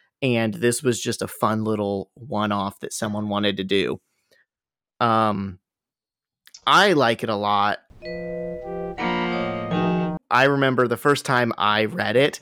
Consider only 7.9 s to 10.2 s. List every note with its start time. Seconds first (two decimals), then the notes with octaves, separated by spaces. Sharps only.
8.02 F3 B4 D#5
8.63 F3 G4
8.98 F3 A#3 D4 F#5 A#5 B5
9.32 A2 C#5 D#5
9.71 D#3 F3 F#4 G#4 G#5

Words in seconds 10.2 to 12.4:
I remember the first time I read it,